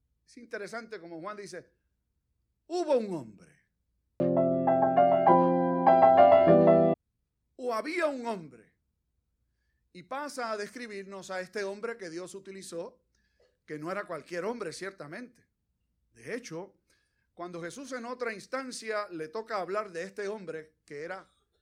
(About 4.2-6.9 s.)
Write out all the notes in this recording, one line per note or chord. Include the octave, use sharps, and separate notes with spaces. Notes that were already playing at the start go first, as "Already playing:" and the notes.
Already playing: C3 F3 C4 F4 D5
E5
E5 G5
E5 G5
D5 F5
E5
F3 C4 F4 G5 B5
E5 G5
E5 G5
D5 F5
E5
E3 G3 B3 D5
E5